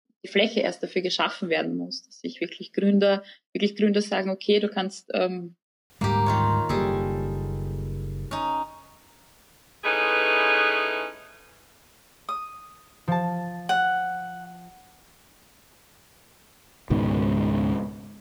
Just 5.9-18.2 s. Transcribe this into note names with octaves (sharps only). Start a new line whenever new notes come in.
D2 G#2 G3 A#3 G4
D#3 F4 C#5
F#1 G3 A#3 G#4 A4
C#4 D#4
E3 A3 C#4 D#4 G#4 B4
D#6
F3 A5
F#5
C#2 G#2 B2 D#3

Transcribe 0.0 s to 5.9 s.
die Fläche erst dafür geschaffen werden muss, dass sich wirklich Gründer, wirklich Gründer sagen, okay, du kannst ähm,